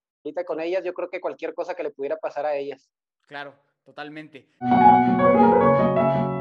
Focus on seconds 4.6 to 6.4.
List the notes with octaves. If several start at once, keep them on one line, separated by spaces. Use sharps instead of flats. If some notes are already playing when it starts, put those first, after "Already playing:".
Already playing: B2 F#5
F#3 F#5
G#5
B2 F#5
F#3
C#5
A#2 B4
G#4
F#3 A#4
B4
C#3 C#5
F#3 D#5
C#3 E5
F#3